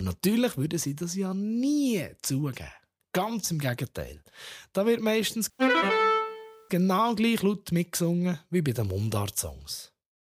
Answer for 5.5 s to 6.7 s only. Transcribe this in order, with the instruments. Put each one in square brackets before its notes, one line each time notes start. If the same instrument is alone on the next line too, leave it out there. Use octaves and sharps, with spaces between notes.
[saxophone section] C4
B4
E4
G3
A4